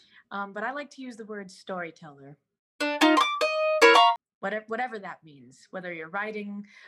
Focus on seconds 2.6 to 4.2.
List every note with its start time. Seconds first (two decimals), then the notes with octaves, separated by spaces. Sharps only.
2.81 D4
3.01 D#4 F4
3.17 C6 D6
3.41 D#5
3.82 E4 A#4 C#5
3.95 F5 A#5 B5 C#6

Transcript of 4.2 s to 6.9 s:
whatever, whatever that means, whether you're writing